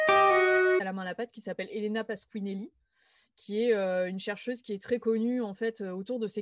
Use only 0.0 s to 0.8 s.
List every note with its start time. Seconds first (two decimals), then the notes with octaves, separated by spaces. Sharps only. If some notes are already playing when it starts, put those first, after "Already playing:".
Already playing: D#5
0.09 G4
0.30 F#4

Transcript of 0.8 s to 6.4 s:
à la main à la pâte qui s'appelle Elena Pasquinelli qui est euh, une chercheuse qui est très connue en fait euh, autour de ces